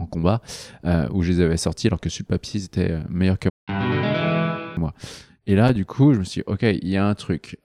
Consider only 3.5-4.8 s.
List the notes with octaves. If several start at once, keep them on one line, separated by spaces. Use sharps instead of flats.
G2
B2
D3
G#3
E3